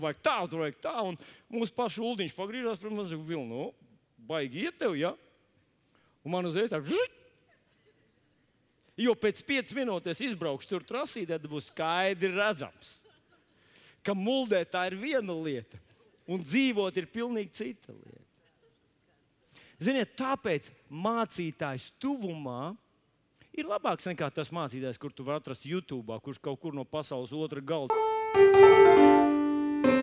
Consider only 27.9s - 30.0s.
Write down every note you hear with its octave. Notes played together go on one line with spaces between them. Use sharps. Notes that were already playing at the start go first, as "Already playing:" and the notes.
Already playing: A4
G4
G4
A4
G4
F4
D4
C4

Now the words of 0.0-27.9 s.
vajag tā, tur vajag tā, un mūsu pašu uldiņš pagriežās manis un vilnu. Nu, baigi iet tev, ja? Un man uzreiz tā, žik! Jo pēc pieciem minūtēm izbraukšu tur trasīt, tad būs skaidri redzams, ka muldēt tā ir viena lieta, un dzīvot ir pilnīgi cita lieta. Ziniet, tāpēc mācītājs tuvumā ir labāks nekā tas mācītājs, kur tu vari atrast YouTube, kurš kaut kur no pasaules otra gala